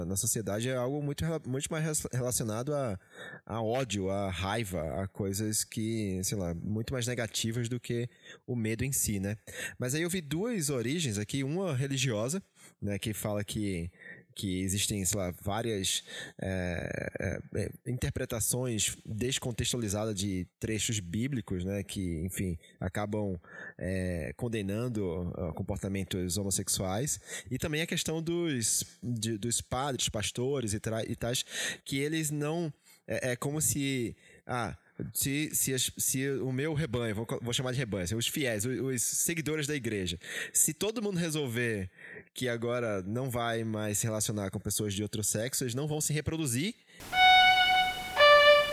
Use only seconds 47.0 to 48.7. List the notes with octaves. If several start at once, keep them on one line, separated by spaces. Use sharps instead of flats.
F#5
D5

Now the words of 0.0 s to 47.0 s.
na sociedade, é algo muito, muito mais relacionado a, a ódio, a raiva, a coisas que, sei lá, muito mais negativas do que o medo em si, né? Mas aí eu vi duas origens aqui, uma religiosa, né, que fala que que existem, sei lá, várias é, é, é, interpretações descontextualizadas de trechos bíblicos, né, que, enfim, acabam é, condenando ó, comportamentos homossexuais, e também a questão dos, de- dos padres, pastores e, e tais, que eles não. É, é como se. Ah, se, se, as- se o meu rebanho, vou, vou chamar de rebanho, os fiéis, os, os seguidores da igreja, se todo mundo resolver que agora não vai mais se relacionar com pessoas de outro sexo, eles não vão se reproduzir,